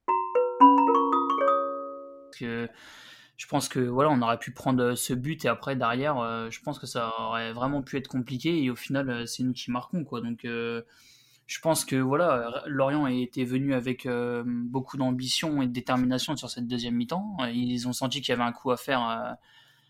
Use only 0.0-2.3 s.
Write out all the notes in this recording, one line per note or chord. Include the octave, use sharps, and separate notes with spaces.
F#4 A#5
B4
C#4 B5
A#5
F4 A#4
C#6
F4 D#6
C#6
G#4 C#5
D#6